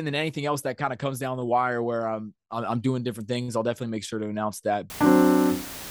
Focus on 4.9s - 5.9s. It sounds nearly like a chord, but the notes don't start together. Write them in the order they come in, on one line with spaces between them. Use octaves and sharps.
D4 F#3 C4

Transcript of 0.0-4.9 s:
And then anything else that kind of comes down the wire where I'm I'm doing different things, I'll definitely make sure to announce that.